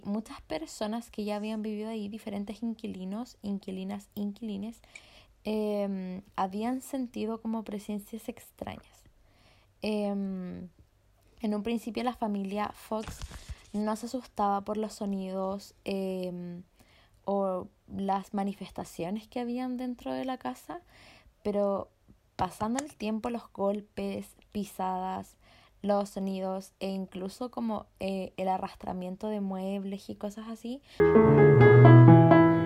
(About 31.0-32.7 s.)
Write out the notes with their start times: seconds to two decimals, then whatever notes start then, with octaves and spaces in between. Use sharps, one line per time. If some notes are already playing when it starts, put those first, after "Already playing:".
Already playing: E2 G#4
31.15 A3
31.23 D3
31.38 G#4
31.53 B2
31.61 G#4
31.85 E4
32.08 E3
32.31 E4